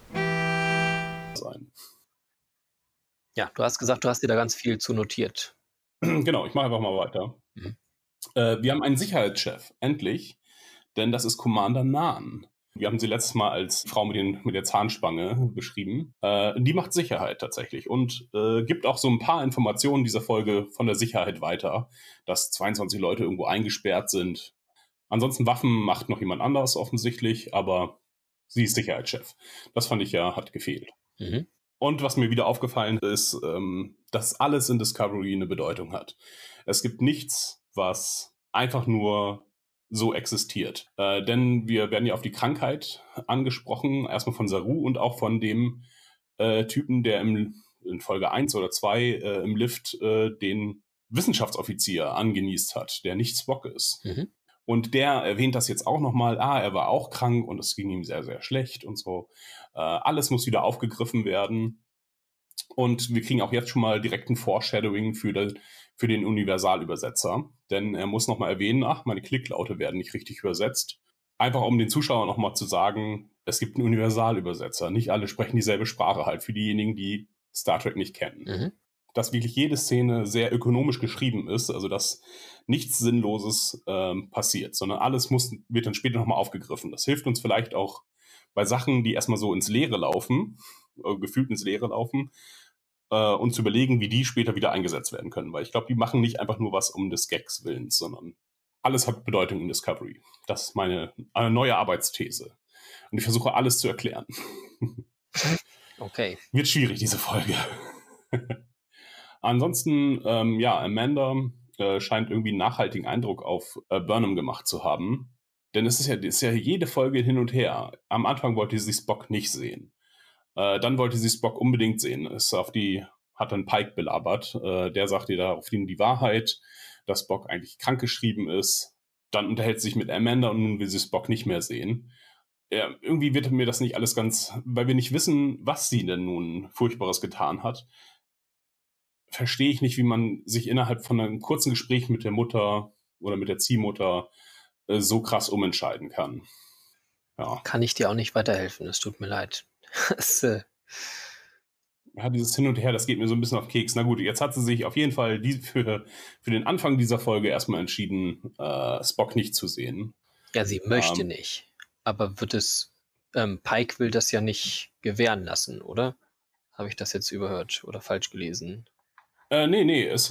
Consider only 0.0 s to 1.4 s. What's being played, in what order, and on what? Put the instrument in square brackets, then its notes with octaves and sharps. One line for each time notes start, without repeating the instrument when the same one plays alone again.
[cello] E3 G4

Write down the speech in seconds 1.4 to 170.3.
sein. Ja, du hast gesagt, du hast dir da ganz viel zu notiert. genau, ich mache einfach mal weiter. Mhm. Äh, wir haben einen Sicherheitschef, endlich, denn das ist Commander Nahn. Wir haben sie letztes Mal als Frau mit, den, mit der Zahnspange beschrieben. Äh, die macht Sicherheit tatsächlich und äh, gibt auch so ein paar Informationen dieser Folge von der Sicherheit weiter, dass 22 Leute irgendwo eingesperrt sind. Ansonsten Waffen macht noch jemand anders offensichtlich, aber sie ist Sicherheitschef. Das fand ich ja, hat gefehlt. Mhm. Und was mir wieder aufgefallen ist, ähm, dass alles in Discovery eine Bedeutung hat. Es gibt nichts, was einfach nur so existiert. Äh, denn wir werden ja auf die Krankheit angesprochen, erstmal von Saru und auch von dem äh, Typen, der im, in Folge 1 oder 2 äh, im Lift äh, den Wissenschaftsoffizier angenießt hat, der nicht Spock ist. Mhm. Und der erwähnt das jetzt auch nochmal, ah, er war auch krank und es ging ihm sehr, sehr schlecht und so. Äh, alles muss wieder aufgegriffen werden. Und wir kriegen auch jetzt schon mal direkt ein Foreshadowing für, de, für den Universalübersetzer. Denn er muss nochmal erwähnen, ach, meine Klicklaute werden nicht richtig übersetzt. Einfach um den Zuschauern nochmal zu sagen, es gibt einen Universalübersetzer. Nicht alle sprechen dieselbe Sprache halt für diejenigen, die Star Trek nicht kennen. Mhm. Dass wirklich jede Szene sehr ökonomisch geschrieben ist, also dass nichts Sinnloses ähm, passiert, sondern alles muss, wird dann später nochmal aufgegriffen. Das hilft uns vielleicht auch bei Sachen, die erstmal so ins Leere laufen, äh, gefühlt ins Leere laufen, äh, und zu überlegen, wie die später wieder eingesetzt werden können. Weil ich glaube, die machen nicht einfach nur was um des Gags Willens, sondern alles hat Bedeutung in Discovery. Das ist meine eine neue Arbeitsthese. Und ich versuche alles zu erklären. Okay. Wird schwierig, diese Folge. Ansonsten, ähm, ja, Amanda äh, scheint irgendwie einen nachhaltigen Eindruck auf äh, Burnham gemacht zu haben. Denn es ist ja, es ist ja jede Folge hin und her. Am Anfang wollte sie Spock nicht sehen. Äh, dann wollte sie Spock unbedingt sehen. Ist auf die, hat dann Pike belabert. Äh, der sagt ihr daraufhin die Wahrheit, dass Spock eigentlich krankgeschrieben ist. Dann unterhält sie sich mit Amanda und nun will sie Spock nicht mehr sehen. Ja, irgendwie wird mir das nicht alles ganz, weil wir nicht wissen, was sie denn nun Furchtbares getan hat, verstehe ich nicht, wie man sich innerhalb von einem kurzen Gespräch mit der Mutter oder mit der Ziehmutter äh, so krass umentscheiden kann. Ja. Kann ich dir auch nicht weiterhelfen, es tut mir leid. Das, äh, ja, dieses Hin und Her, das geht mir so ein bisschen auf Keks. Na gut, jetzt hat sie sich auf jeden Fall die, für, für den Anfang dieser Folge erstmal entschieden, äh, Spock nicht zu sehen. ja, sie möchte Ähm. nicht. Aber wird es, ähm, Pike will das ja nicht gewähren lassen, oder? Habe ich das jetzt überhört oder falsch gelesen? Äh, nee, nee, ist